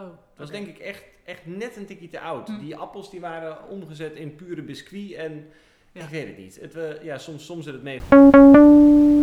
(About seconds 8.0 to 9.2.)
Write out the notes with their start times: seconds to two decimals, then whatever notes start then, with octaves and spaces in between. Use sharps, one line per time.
8.12 C#4
8.34 C#4
8.54 D4